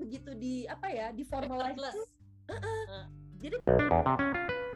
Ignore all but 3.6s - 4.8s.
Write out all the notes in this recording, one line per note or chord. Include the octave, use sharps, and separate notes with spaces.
B1
D4
E2
C3
C#4
F4
B4